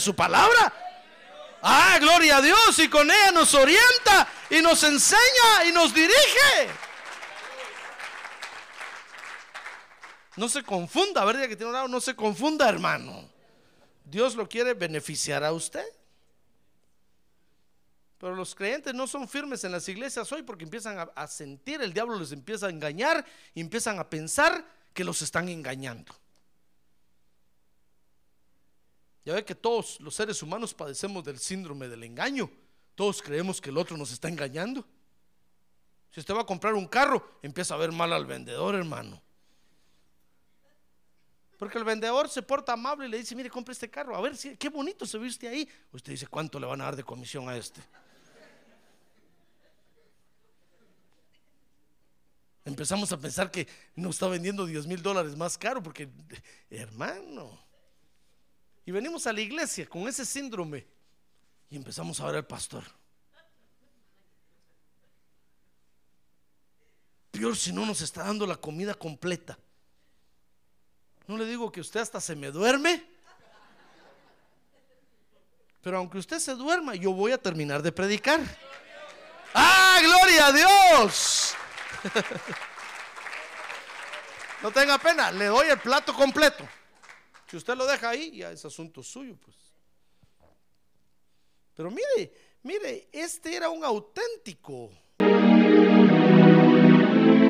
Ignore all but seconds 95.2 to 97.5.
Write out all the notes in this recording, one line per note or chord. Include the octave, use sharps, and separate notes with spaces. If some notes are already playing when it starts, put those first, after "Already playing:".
Already playing: G3 A#3 D#4 G#4
E3 G3 B3 D#4 F#4
A3 C4 E4